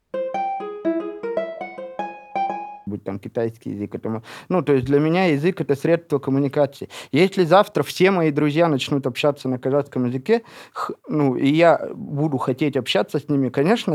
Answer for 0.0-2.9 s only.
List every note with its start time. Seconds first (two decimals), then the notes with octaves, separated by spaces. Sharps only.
0.14 C5
0.34 G5
0.60 G#4
0.85 E4
1.00 G#4
1.23 A#4
1.37 E5
1.61 F#5
1.78 C5
1.99 G#5
2.35 G5
2.50 G#5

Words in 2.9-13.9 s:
быть там китайский язык. Это, ну, то есть для меня язык— это средство коммуникации. Если завтра все мои друзья начнут общаться общаться на казахском языке, ну, и я буду хотеть общаться с ними, конечно,